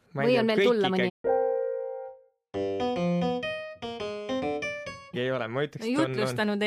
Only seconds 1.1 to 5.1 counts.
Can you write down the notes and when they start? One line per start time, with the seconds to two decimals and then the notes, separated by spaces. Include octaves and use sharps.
1.24 A#4 C5 G5
2.54 G2
2.80 B3
2.96 F3
3.22 B3
3.43 D#5
3.83 A#3
4.00 G#3
4.29 C4
4.42 D3
4.62 D5
4.87 C#5